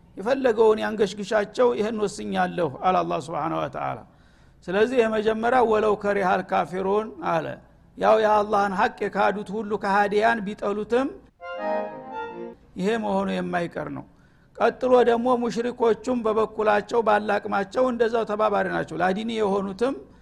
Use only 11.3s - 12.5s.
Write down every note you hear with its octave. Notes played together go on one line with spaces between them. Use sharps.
C5 F5
G#3 A#3 C4 D#4 D#5 G#5
C3 D#3
A2 C4
G2 A#4 A5
F3 A#3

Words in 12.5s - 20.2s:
ይሄ መሆኑ የማይቀር ነው ቀጥሎ ደግሞ ሙሽሪኮቹም በበኩላቸው ባላቅማቸው እንደዛው ተባባሪ ናቸው። ላዲኒ የሆኑትም